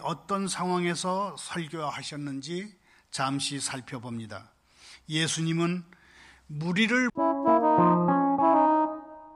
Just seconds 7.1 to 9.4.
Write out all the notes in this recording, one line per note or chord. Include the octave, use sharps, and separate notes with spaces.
C#4 E4
A#3 E4
D#4
F3
C#4
C#4 E4
D#4